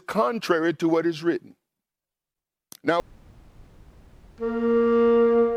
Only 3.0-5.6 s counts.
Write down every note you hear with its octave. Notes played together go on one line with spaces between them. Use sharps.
A#3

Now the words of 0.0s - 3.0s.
contrary to what is written. Now,